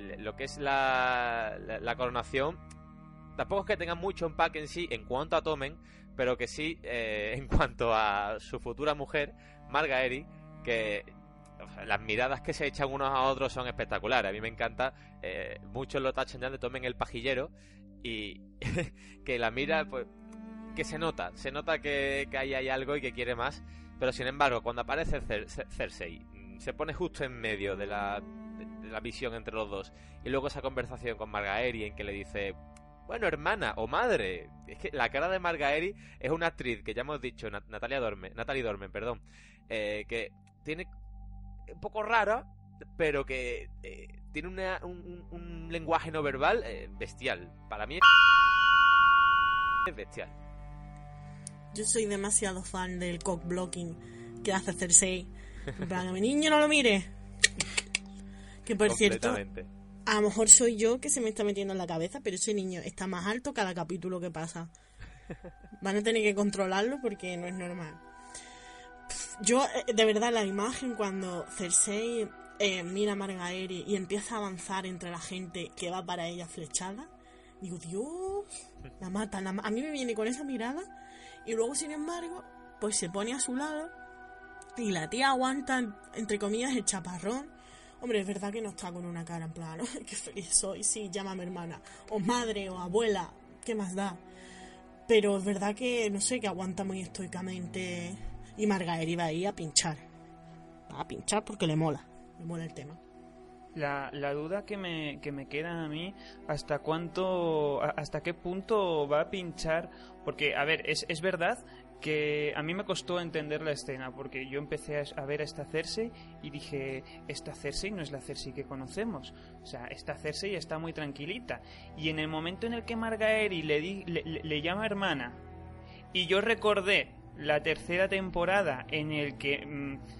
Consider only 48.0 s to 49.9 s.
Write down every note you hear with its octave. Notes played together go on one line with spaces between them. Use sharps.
C#6 F6 F#6 F7 F#7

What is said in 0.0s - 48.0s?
lo que es la, coronación, tampoco es que tenga mucho empaque en sí en cuanto a Tomen, pero que sí eh, en cuanto a su futura mujer, Margaery, que o sea, las miradas que se echan unos a otros son espectaculares. A mí me encanta, eh, muchos lo tachan ya de Tomen el pajillero, y que la mira, pues, que se nota, se nota que, que ahí hay algo y que quiere más, pero sin embargo, cuando aparece Cer- Cer- Cersei, mm, se pone justo en medio de la, de- la visión entre los dos, y luego esa conversación con Margaery en que le dice, bueno, hermana o madre, es que la cara de Margaery es una actriz que ya hemos dicho, Nat- Natalia Dorme, Natalie Dorme, perdón, eh, que tiene un poco rara, pero que eh, tiene una- un, un- un lenguaje no verbal eh, bestial, para mí